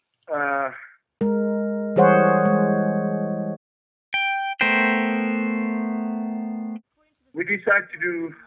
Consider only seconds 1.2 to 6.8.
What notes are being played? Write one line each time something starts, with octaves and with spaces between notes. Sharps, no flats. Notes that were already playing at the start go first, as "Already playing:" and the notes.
G#3 A#4
E3 G3 G#4 C5 C#5 F#5
G#3
G5
A3 B3 A#4 C5 G5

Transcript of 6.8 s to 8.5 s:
we decided to do.